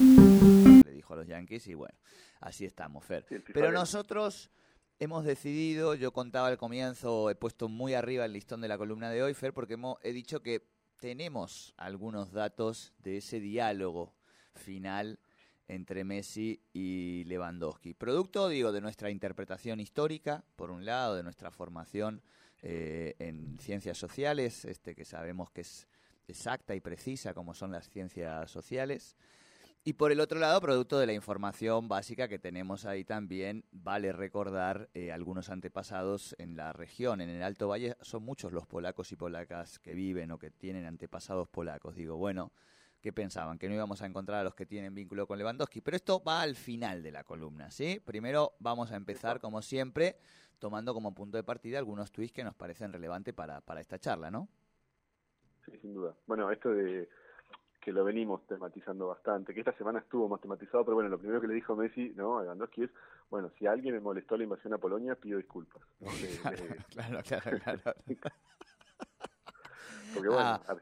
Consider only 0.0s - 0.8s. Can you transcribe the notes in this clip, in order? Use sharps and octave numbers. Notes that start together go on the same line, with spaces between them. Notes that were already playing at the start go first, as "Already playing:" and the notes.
Already playing: C4
G3
G3
C4